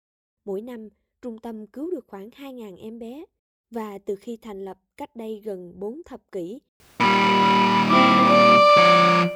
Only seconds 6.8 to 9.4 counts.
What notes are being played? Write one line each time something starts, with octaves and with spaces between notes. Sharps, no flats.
A#2 G3 B5
C4 E4 D6
D5
F3 C#5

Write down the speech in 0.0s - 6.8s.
Mỗi năm, trung tâm cứu được khoảng 2.000 em bé và từ khi thành lập cách đây gần 4 thập kỷ,